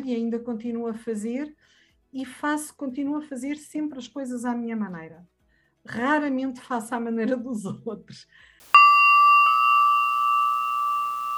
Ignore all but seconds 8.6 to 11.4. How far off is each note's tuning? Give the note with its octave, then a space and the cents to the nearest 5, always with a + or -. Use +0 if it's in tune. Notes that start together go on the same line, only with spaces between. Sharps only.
D6 -15
E6 -40